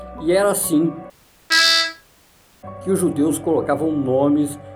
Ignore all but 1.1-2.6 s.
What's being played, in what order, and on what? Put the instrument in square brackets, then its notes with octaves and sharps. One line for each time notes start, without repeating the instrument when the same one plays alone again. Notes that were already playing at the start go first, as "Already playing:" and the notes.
[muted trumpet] E4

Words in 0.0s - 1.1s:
e era assim